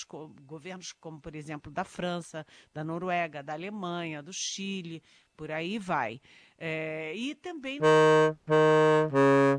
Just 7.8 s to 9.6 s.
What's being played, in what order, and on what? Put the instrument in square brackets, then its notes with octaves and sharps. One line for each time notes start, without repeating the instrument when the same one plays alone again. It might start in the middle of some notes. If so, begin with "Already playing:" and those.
[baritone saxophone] D#3
D#3
C#3